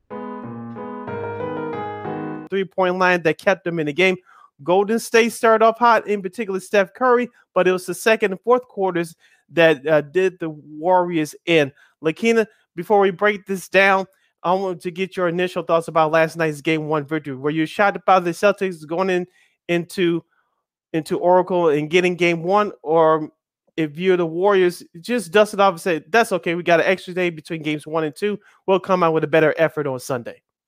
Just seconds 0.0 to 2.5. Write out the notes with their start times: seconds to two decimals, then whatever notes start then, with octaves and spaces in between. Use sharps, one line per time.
0.10 G#3 B3
0.44 A#2
0.76 G#3 B3
1.07 G#2 A#4
1.23 A#4
1.40 D#3 G#3 B3 B4
1.57 A#4
1.73 G#2 G#4
2.05 D#3 G#3 B3 F#4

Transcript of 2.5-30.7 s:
three point line that kept them in the game. Golden State started off hot, in particular Steph Curry, but it was the second and fourth quarters that uh, did the Warriors in. Lakina, before we break this down, I want to get your initial thoughts about last night's game one victory. Were you shocked about the Celtics going in into into Oracle and getting game one, or if you're the Warriors, just dust it off and say that's okay. We got an extra day between games one and two. We'll come out with a better effort on Sunday.